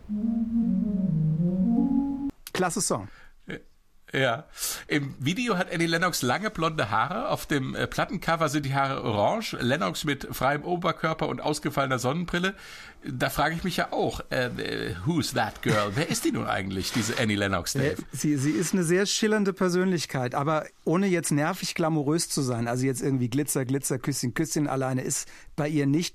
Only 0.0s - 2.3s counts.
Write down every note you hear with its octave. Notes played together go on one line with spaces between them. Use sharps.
G#3
A#3
A#3
F#3
G#3
F#3
D#3
F3
F#3
A#3
C#4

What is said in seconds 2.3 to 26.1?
Klasse Song. Ja. Im Video hat Annie Lennox lange blonde Haare. Auf dem äh, Plattencover sind die Haare orange. Lennox mit freiem Oberkörper und ausgefallener Sonnenbrille. Da frage ich mich ja auch, äh, äh, who's that girl? Wer ist die nun eigentlich, diese Annie Lennox, Dave? Sie, sie ist eine sehr schillernde Persönlichkeit, aber ohne jetzt nervig glamourös zu sein. Also jetzt irgendwie Glitzer, Glitzer, Küsschen, Küsschen alleine ist bei ihr nicht.